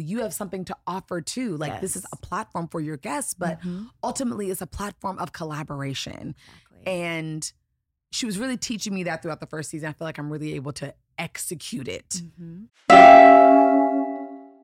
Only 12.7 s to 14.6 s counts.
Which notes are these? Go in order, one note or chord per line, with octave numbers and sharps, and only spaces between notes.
C#4 G4 E5 F5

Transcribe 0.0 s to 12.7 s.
You have something to offer too. Like this is a platform for your guests, but ultimately it's a platform of collaboration. Exactly. And she was really teaching me that throughout the first season. I feel like I'm really able to execute it Mm-hmm.